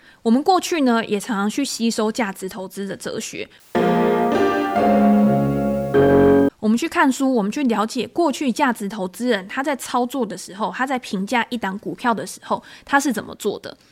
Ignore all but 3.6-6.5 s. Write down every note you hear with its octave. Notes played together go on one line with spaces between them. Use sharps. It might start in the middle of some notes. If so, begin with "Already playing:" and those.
F3 G#3 A#3
D4 F4 G4
G#3 C4 C#4 F5
C#2
F#1 C#3 G6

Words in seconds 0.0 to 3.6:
我们过去呢，也常常去吸收价值投资的哲学。